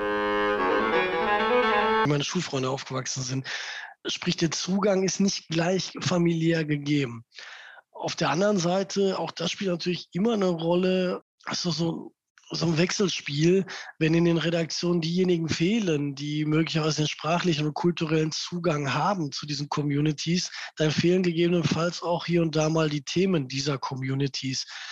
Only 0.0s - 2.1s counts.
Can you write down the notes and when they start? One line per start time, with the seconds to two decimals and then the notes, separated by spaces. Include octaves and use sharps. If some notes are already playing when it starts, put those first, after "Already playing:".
Already playing: G#2
0.58 F#2
0.69 G#2
0.80 A2
0.92 E3
0.95 F#3
1.11 E3
1.21 A3
1.26 G#3
1.39 A3
1.50 B3
1.62 A3
1.71 G#3
1.81 A3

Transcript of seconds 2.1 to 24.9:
meine Schulfreunde aufgewachsen sind. Sprich, der Zugang ist nicht gleich familiär gegeben. Auf der anderen Seite, auch das spielt natürlich immer eine Rolle, also so, so ein Wechselspiel, wenn in den Redaktionen diejenigen fehlen, die möglicherweise den sprachlichen und kulturellen Zugang haben zu diesen Communities, dann fehlen gegebenenfalls auch hier und da mal die Themen dieser Communities